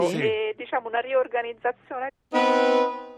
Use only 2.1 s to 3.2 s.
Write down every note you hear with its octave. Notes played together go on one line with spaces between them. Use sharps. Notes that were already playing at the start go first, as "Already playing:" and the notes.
B3 C4 D#4 B4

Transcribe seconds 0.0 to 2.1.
Sì. e diciamo una riorganizzazione